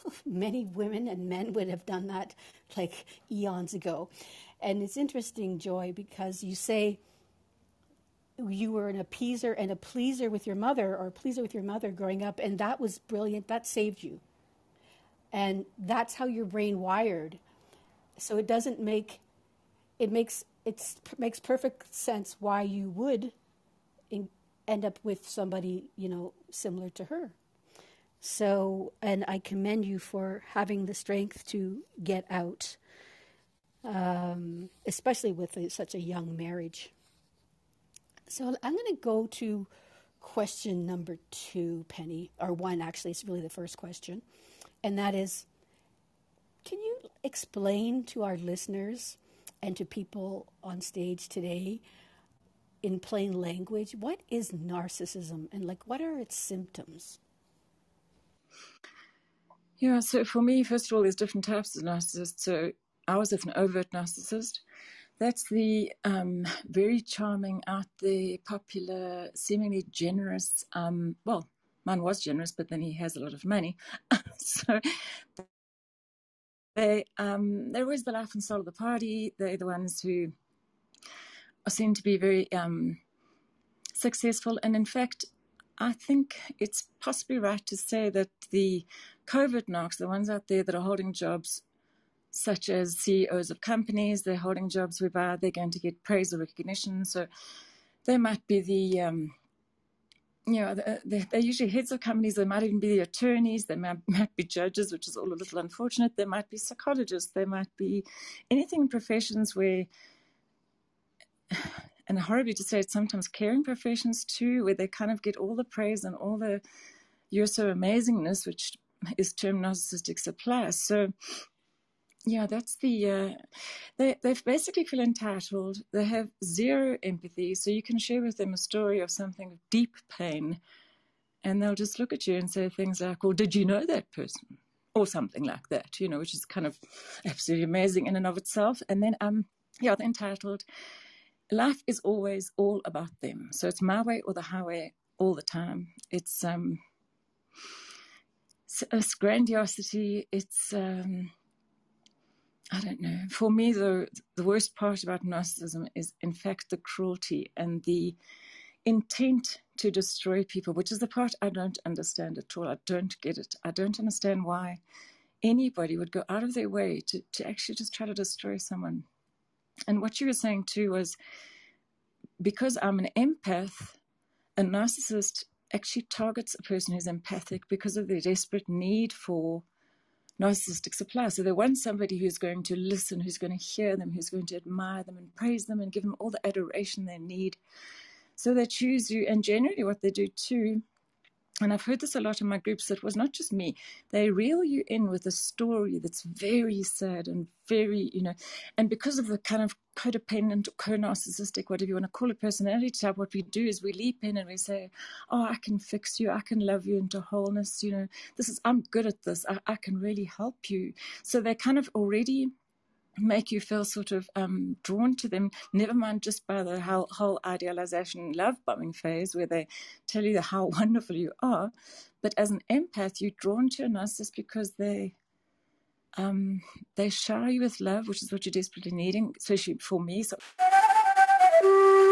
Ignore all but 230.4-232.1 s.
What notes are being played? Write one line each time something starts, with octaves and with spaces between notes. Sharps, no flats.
F#5
G5
A5
G5
A5
G5
G5
G5
F#5
E5
G4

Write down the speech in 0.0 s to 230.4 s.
many women and men would have done that like eons ago? And it's interesting, Joy, because you say you were an appeaser and a pleaser with your mother or a pleaser with your mother growing up, and that was brilliant. That saved you. And that's how your brain wired. So it doesn't make it makes it makes perfect sense why you would in, end up with somebody you know similar to her. So, and I commend you for having the strength to get out, um, especially with a, such a young marriage. So I'm going to go to question number two, Penny, or one actually, it's really the first question. And that is Can you explain to our listeners and to people on stage today in plain language what is narcissism and like what are its symptoms? Yeah, so for me, first of all, there's different types of narcissists. So I was an overt narcissist. That's the um, very charming, out there, popular, seemingly generous. Um, well, mine was generous, but then he has a lot of money. so they um, they're always the life and soul of the party. They're the ones who seem to be very um, successful. And in fact, I think it's possibly right to say that the covert narcs, the ones out there that are holding jobs such as CEOs of companies. They're holding jobs whereby they're going to get praise or recognition. So they might be the um, you know, they're, they're, usually heads of companies. They might even be the attorneys. They might, might be judges, which is all a little unfortunate. They might be psychologists. They might be anything in professions where, and horribly to say it, sometimes caring professions too, where they kind of get all the praise and all the you're so amazingness, which is termed narcissistic supply. So, yeah, that's the. Uh, they they basically feel entitled. They have zero empathy, so you can share with them a story of something of deep pain, and they'll just look at you and say things like, "Well, did you know that person?" or something like that. You know, which is kind of absolutely amazing in and of itself. And then, um, yeah, they're entitled. Life is always all about them, so it's my way or the highway all the time. It's um, it's grandiosity. It's um I don't know. For me, the the worst part about narcissism is, in fact, the cruelty and the intent to destroy people, which is the part I don't understand at all. I don't get it. I don't understand why anybody would go out of their way to, to actually just try to destroy someone. And what you were saying too was because I'm an empath, a narcissist actually targets a person who's empathic because of their desperate need for narcissistic supply. So they want somebody who's going to listen, who's going to hear them, who's going to admire them and praise them and give them all the adoration they need. So they choose you. And generally, what they do too and I've heard this a lot in my groups, it was not just me. They reel you in with a story that's very sad and very, you know, and because of the kind of codependent, or co-narcissistic, whatever you want to call it, personality type, what we do is we leap in and we say, oh, I can fix you. I can love you into wholeness. You know, this is, I'm good at this. I, I can really help you. So they're kind of already make you feel sort of um, drawn to them, never mind just by the whole, whole idealization love bombing phase where they tell you how wonderful you are. But as an empath, you're drawn to a narcissist because they um, they shower you with love, which is what you're desperately needing, especially for me, so